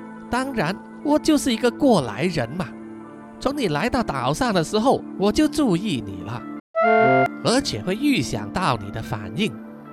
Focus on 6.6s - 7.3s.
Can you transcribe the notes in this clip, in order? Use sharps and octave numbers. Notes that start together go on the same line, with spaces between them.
E5
A3 F5
C3